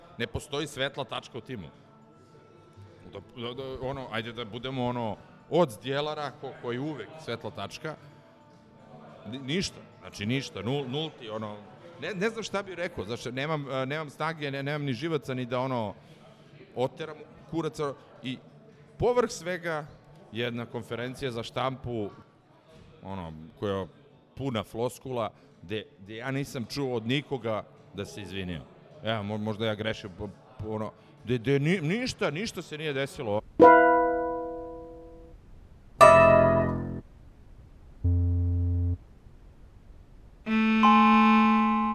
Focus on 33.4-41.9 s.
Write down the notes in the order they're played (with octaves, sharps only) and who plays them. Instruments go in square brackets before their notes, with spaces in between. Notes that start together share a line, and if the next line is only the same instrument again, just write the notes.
[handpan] E4 B4 F5
[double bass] F1 [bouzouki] C#3 E5 [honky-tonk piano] D#5 B5 A6 [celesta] D6
[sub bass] F2
[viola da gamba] A3
[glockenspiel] G#5 C6